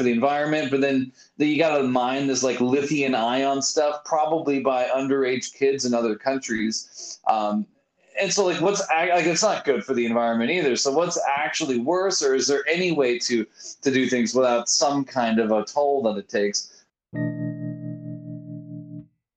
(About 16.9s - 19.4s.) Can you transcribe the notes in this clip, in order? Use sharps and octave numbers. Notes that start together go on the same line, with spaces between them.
B2 E3 A3 D4 D#5 A#6